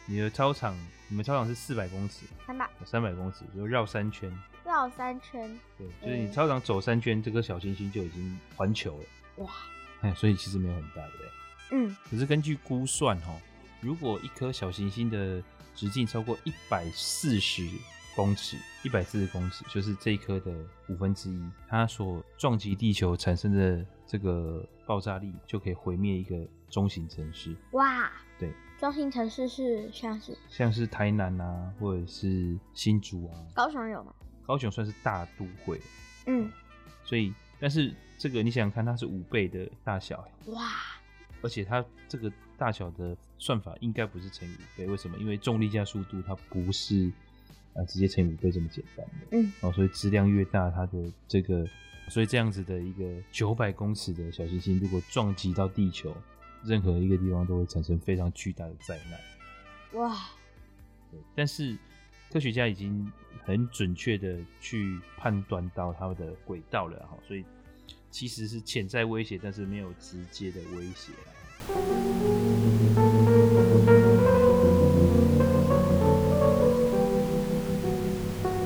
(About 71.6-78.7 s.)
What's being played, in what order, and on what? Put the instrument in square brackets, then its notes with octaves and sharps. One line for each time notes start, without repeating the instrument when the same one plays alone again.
[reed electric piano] G4
F#3 F#4
A#3 G4
F#3
A2 G#4
A#3
A2
A2
A2
A#3 A4
A2
A#3 A#4
F#3
F#3 A#4
A2
A#3 A#4
F#3
F2 B4
C5
A#3 B4
F#3
F2
D3
F2
A#3
D3
F#3 C5
D3
F#3 C#5
F2
D3 A4
F#3
D3 D5
C#5
A#3 C5
E3 B4
E3
G3 G4
G3
E3
G3
E3
G2
G2 F#4
G3
G2
G2
F#4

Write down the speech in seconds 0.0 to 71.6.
你的操场，你们操场是四百公尺，三百，三百公尺，就绕三圈。绕三圈，对，就是你操场走三圈，这颗小行星就已经环球了。哇，哎，所以其实没有很大，对不对？嗯。可是根据估算，哈，如果一颗小行星的直径超过一百四十公尺，一百四十公尺就是这一颗的五分之一，它所撞击地球产生的这个爆炸力，就可以毁灭一个中型城市。哇，对，中型城市是像是像是台南啊，或者是新竹啊，高雄有吗？高雄算是大都会，嗯，所以但是这个你想想看，它是五倍的大小，哇，而且它这个大小的算法应该不是乘以五倍，为什么？因为重力加速度它不是。啊，直接乘以五倍这么简单的，嗯，哦，所以质量越大，它的这个，所以这样子的一个九百公尺的小行星，如果撞击到地球，任何一个地方都会产生非常巨大的灾难。哇，对，但是科学家已经很准确的去判断到它的轨道了，哈，所以其实是潜在威胁，但是没有直接的威胁。